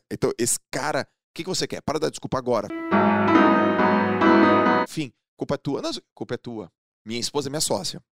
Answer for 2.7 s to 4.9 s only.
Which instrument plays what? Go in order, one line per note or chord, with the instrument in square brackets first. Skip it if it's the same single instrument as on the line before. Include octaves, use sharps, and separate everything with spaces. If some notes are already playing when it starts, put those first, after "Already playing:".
Already playing: [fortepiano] E4
G#1 G#2 F#3
E4
G#2 F#3 B3 D#4
G#2 F#3 B3
G#2 F#3 B3 E4
D#4
F#3 B3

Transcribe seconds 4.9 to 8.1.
Fim, culpa é tua. Não, culpa é tua. Minha esposa é minha sócia.